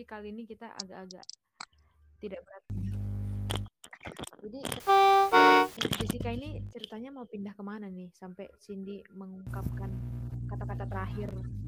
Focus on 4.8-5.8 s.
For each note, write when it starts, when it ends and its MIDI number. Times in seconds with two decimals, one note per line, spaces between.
4.88 5.24 67
5.33 5.60 50
5.33 5.60 66
5.33 5.60 70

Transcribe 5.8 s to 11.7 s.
Jessica ini ceritanya mau pindah ke mana nih sampai Cindy mengungkapkan kata-kata terakhir